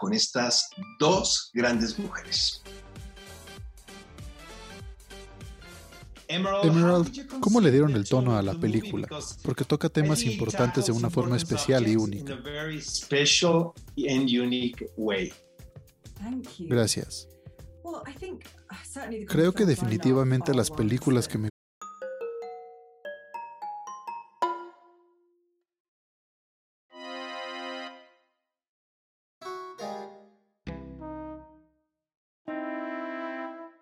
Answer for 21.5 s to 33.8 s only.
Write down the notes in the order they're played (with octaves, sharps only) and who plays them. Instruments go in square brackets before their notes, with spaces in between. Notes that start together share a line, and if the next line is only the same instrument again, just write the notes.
[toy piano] D#6
C5
A#4
F#5
D5
A#5
G#5
C6
A#5
[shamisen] F4 B5
[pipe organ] C4 F4 D#5 B5
[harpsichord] E4 F#4
G3 G#3 F4 A#4
[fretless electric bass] C2 E3
[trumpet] D#4
[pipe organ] C4 [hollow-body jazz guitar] D#4 [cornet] E4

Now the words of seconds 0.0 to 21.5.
con estas dos grandes mujeres? Emerald, ¿cómo le dieron el tono a la película? Porque toca temas importantes de una forma especial y única. Gracias. Creo que definitivamente las películas que me